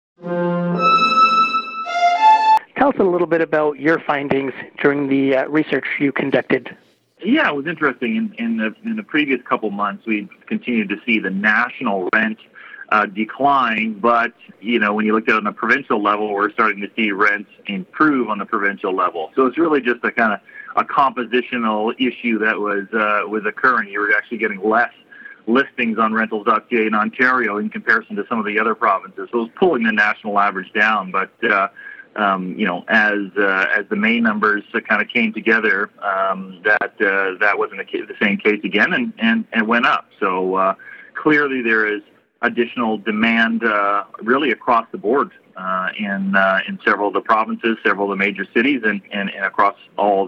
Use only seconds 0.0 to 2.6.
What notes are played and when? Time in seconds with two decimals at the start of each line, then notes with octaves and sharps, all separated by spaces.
0.24 F3
0.79 E6
1.87 F5
2.18 A5